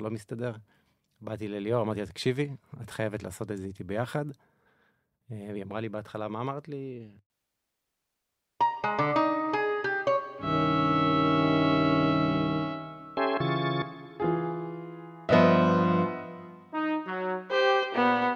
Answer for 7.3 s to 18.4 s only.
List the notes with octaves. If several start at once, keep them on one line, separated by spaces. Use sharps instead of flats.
A#5
G#3
D3
D#4
G#4
G4
C#5
C2 G2 D#3 C#4 E5
C#4 G4 A4 E5 G#5 C6
C#3 E3 F4 G#4 C#6 A6
E3 F4 G#4
G2 F3 B3 D#5 E5
D#4
F#3
G4 C5
A#2 B3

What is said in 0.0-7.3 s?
לא מסתדר. באתי לליאור, אמרתי לה, תקשיבי, את חייבת לעשות את זה איתי ביחד. Uh, היא אמרה לי בהתחלה, מה אמרת לי?